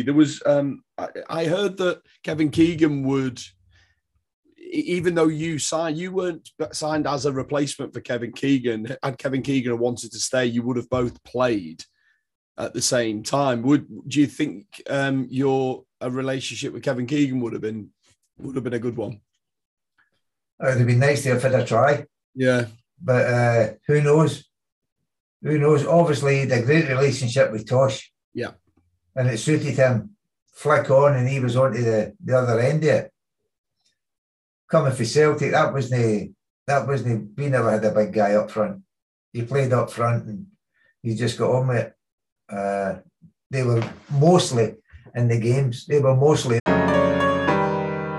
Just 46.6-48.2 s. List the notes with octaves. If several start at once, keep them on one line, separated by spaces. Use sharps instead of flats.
F2 C#3 F#3 A3 D#5
D5
C#5
C#5
D#3 G3 B4